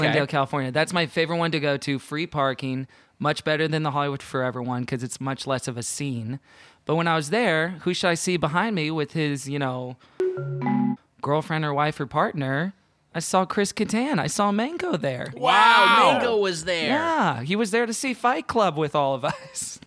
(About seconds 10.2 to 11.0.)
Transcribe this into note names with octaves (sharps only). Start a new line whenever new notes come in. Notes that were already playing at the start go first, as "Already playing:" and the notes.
Already playing: F#4
C#3
G#3 B3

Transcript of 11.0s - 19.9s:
girlfriend or wife or partner? I saw Chris Kattan. I saw Mango there. Wow, Mango was there. Yeah, he was there to see Fight Club with all of us.